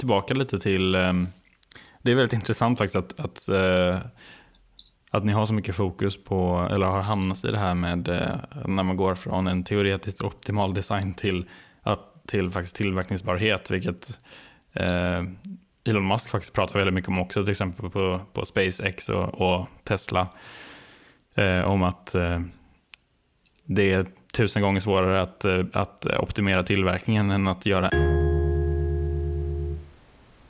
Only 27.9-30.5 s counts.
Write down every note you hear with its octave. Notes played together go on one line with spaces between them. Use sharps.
D#2 D3 F4 G#4 G#6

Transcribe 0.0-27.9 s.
tillbaka lite till ehm, Det är väldigt intressant faktiskt att, att, eh, att ni har så mycket fokus på, eller har hamnat i det här med eh, när man går från en teoretiskt optimal design till, att, till faktiskt tillverkningsbarhet, vilket eh, Elon Musk faktiskt pratar väldigt mycket om också, till exempel på, på SpaceX och, och Tesla. Eh, om att det är tusen gånger svårare att, eh, att optimera tillverkningen än att göra